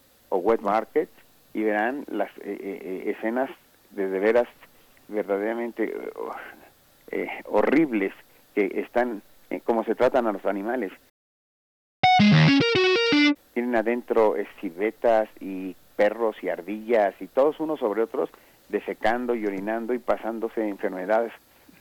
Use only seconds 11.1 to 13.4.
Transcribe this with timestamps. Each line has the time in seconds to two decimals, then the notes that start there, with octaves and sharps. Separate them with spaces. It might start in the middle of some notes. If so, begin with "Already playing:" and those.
12.04 F#5
12.20 G#3
12.32 D#2
12.48 C#4
12.61 A#4
12.76 F#4
12.96 A#4
13.12 D4